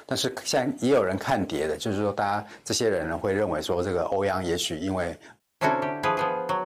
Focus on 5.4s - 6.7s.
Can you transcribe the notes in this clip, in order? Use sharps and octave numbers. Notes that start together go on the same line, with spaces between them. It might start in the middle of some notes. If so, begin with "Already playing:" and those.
C3 C#4 D4 E4 F#4 A4
D3 G4
E3 F3 G#4 B4
F3 B3 G#4
F#3